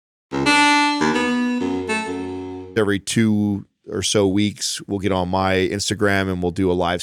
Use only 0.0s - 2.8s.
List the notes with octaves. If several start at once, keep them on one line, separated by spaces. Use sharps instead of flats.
C#2
D4
D#2
B3
F#2
A3
F#2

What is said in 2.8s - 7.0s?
every two or so weeks. We'll get on my Instagram and we'll do a live